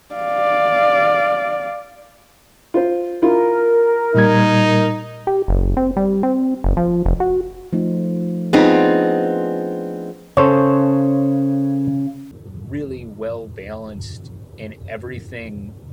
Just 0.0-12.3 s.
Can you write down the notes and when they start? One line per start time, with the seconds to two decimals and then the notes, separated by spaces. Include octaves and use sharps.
0.15 D5 F5
2.74 F4 C5
3.22 E4 F4 A#4
4.15 A#2 G3 D#4 G#6
5.27 G4
5.48 F#1
5.77 C4
5.97 G3
6.23 C4
6.64 F#1
6.77 F3
7.06 F1
7.20 F#4
7.73 F3 A3 D#4
8.53 B3 C4 D4 D#4 F4 G#4
10.37 C#3 A4 C5 C#5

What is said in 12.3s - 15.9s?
really well balanced, and everything